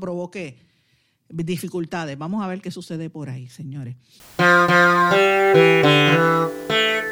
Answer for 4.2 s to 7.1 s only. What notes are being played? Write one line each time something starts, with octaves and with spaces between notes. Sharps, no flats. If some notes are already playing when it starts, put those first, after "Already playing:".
F3
F3
G3
E3
D3
F3
E3
A3